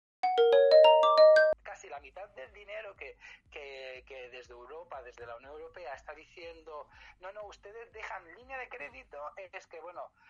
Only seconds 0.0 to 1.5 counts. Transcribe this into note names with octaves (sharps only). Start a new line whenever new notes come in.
F#5
A#4
C#5
D#5
A#5
D6
D#5
G6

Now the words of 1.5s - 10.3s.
casi la mitad del dinero que, que, que desde Europa, desde la Unión Europea, está diciendo, no, no, ustedes dejan línea de crédito, es que, bueno,